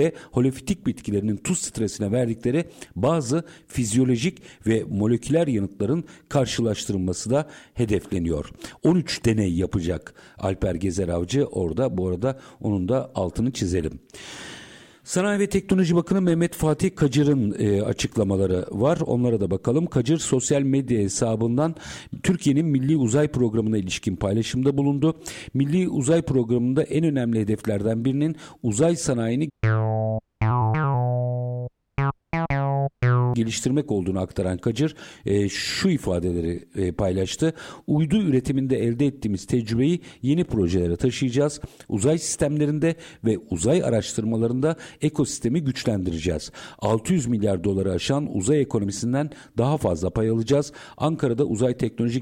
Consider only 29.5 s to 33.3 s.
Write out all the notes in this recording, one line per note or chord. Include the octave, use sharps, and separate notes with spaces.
A2
A2
B2
A2
D#3
C#3
B2
C#3
E3
C#3
B2